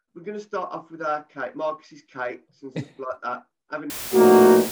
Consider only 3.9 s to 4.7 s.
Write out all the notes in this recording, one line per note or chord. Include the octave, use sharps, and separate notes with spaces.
A#1 A2 A#3 B3 D#4 F#4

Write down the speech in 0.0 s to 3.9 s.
We're going to start off with our cake, Marcus's cakes and stuff like that, having